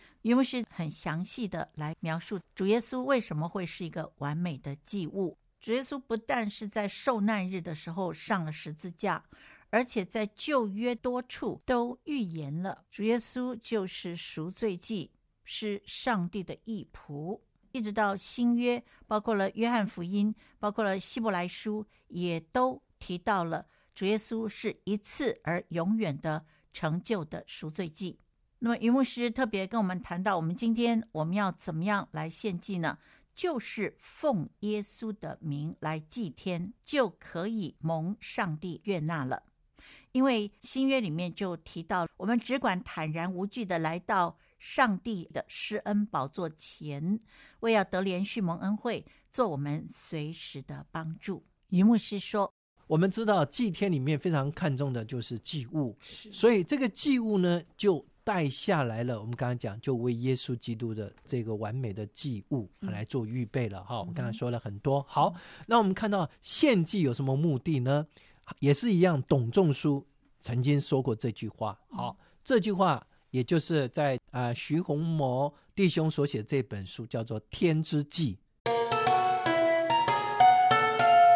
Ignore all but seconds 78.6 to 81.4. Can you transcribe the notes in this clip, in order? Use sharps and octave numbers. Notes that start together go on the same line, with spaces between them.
A#3
A4
F#4
E4
A#5
G#4
F#5
A4
F5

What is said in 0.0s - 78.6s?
余牧师很详细的来描述主耶稣为什么会是一个完美的祭物。主耶稣不但是在受难日的时候上了十字架，而且在旧约多处都预言了，主耶稣就是赎罪祭，是上帝的义仆。一直到新约，包括了约翰福音，包括了希伯来书，也都提到了主耶稣是一次而永远的成就的赎罪祭。那么，云牧师特别跟我们谈到，我们今天我们要怎么样来献祭呢？就是奉耶稣的名来祭天，就可以蒙上帝悦纳了。因为新约里面就提到，我们只管坦然无惧的来到上帝的施恩宝座前，为要得连续蒙恩惠，做我们随时的帮助。于牧师说：“我们知道祭天里面非常看重的就是祭物，是所以这个祭物呢，就带下来了。我们刚刚讲，就为耶稣基督的这个完美的祭物来做预备了。哈、嗯，我们刚才说了很多。好，那我们看到献祭有什么目的呢？”也是一样，董仲舒曾经说过这句话。好，这句话也就是在啊、呃、徐洪谋弟兄所写这本书叫做《天之祭》